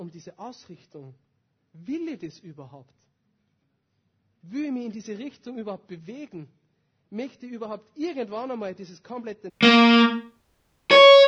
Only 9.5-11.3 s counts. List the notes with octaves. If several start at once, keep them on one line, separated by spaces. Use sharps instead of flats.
A#3
C#5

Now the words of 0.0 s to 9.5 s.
um diese Ausrichtung. Will ich das überhaupt? Will ich mich in diese Richtung überhaupt bewegen? Möchte ich überhaupt irgendwann einmal dieses komplette